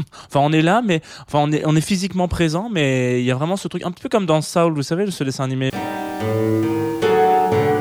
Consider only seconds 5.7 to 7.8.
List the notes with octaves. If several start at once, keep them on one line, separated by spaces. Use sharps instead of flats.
G3 B3 D#4
A2
D#3
F#3 D4 F#4 G#4 A4
B2 D3 C4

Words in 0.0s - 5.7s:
Enfin on est là mais enfin on est on est physiquement présent mais il y a vraiment ce truc un petit peu comme dans Soul vous savez ce dessin animé